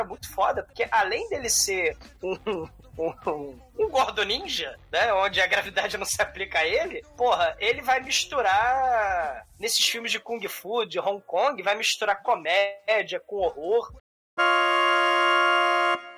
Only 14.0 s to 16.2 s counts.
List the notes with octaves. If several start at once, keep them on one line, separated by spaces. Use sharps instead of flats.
F4 C#5 D#5 F5 C#6 F6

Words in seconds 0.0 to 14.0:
muito foda, porque além dele ser um, um, um gordo ninja, né? Onde a gravidade não se aplica a ele, porra, ele vai misturar nesses filmes de Kung Fu, de Hong Kong, vai misturar comédia com horror,